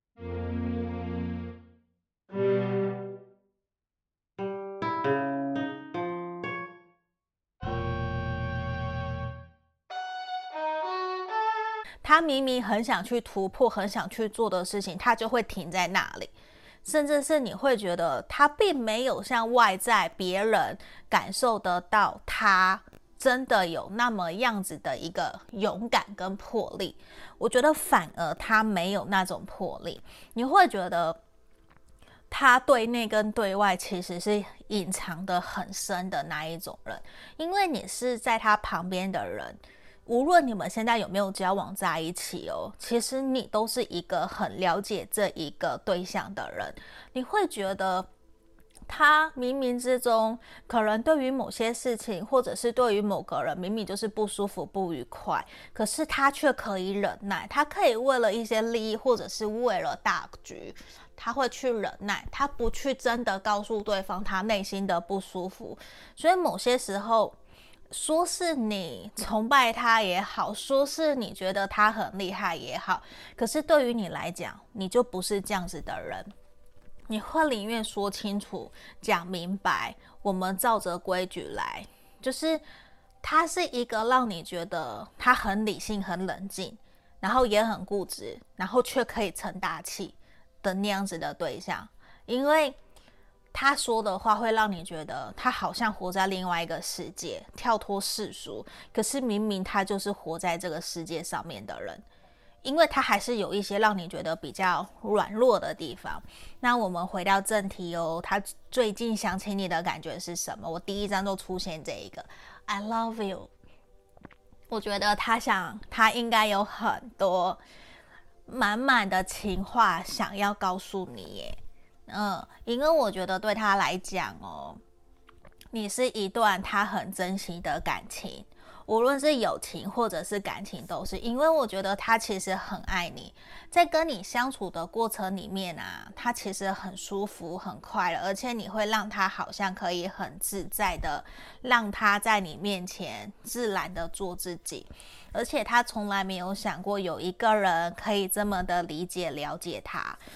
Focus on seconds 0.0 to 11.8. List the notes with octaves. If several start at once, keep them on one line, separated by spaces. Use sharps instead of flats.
F2 A#3
B2 G3
G3
E4
C#3
D#4
F3
C#5
E1 A#2 C#5 G5
F#5
D#4
F#4
A4